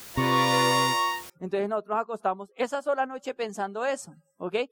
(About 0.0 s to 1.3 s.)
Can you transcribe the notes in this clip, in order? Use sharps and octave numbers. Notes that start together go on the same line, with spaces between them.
C3 F4 B4 D5 A#5 C#6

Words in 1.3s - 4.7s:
Entonces nosotros acostamos esa sola noche pensando eso, ¿ok?